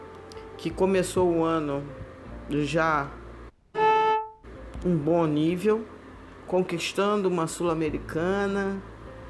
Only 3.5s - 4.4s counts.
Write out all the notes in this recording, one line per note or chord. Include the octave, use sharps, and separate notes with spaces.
A4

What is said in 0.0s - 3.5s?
que começou o ano já